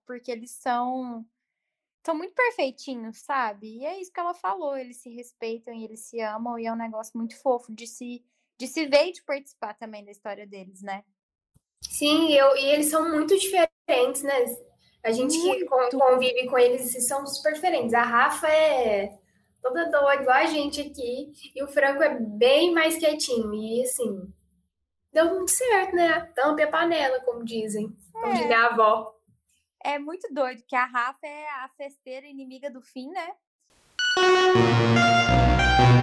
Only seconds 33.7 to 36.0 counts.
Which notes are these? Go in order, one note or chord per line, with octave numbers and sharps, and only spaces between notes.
F#6
F#4
A#2
F5
B1
G5
B2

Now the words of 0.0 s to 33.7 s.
porque eles são são muito perfeitinhos, sabe? E é isso que ela falou, eles se respeitam e eles se amam e é um negócio muito fofo de se de se ver e de participar também da história deles, né? Sim, eu, e eles são muito diferentes, né? A gente muito. que convive com eles são super diferentes. A Rafa é toda doida, igual a gente aqui, e o Franco é bem mais quietinho. E assim, deu muito certo, né? A tampa a panela, como dizem, como é. diz minha avó é muito doido, que a Rafa é a festeira inimiga do fim, né?